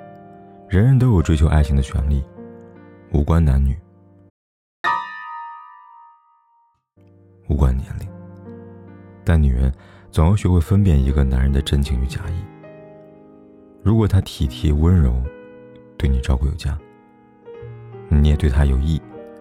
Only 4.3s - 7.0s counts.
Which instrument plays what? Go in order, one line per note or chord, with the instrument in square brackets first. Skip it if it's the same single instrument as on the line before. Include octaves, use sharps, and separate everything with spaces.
[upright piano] A#5 B5 D6 D#6 A6 A#6